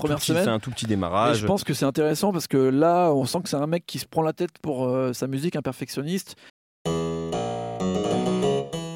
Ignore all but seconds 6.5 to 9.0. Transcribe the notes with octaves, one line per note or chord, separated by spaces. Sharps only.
E2 E3
A#1 A#2
F#2
G#2
A#2
B1 B2
B1 B2
C#2 C#3
E3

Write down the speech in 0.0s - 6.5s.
première petit, semaine c'est un tout petit démarrage. je pense que c'est intéressant parce que là, on sent que c'est un mec qui se prend la tête pour euh, sa musique, un perfectionniste.